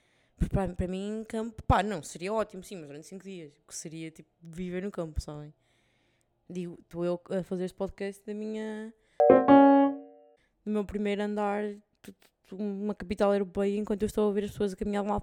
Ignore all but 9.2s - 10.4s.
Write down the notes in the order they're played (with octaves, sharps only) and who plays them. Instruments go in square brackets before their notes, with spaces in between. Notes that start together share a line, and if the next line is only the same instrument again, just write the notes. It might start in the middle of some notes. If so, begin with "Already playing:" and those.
Already playing: [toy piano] A#4 D5 F#5
[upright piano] C4
C#4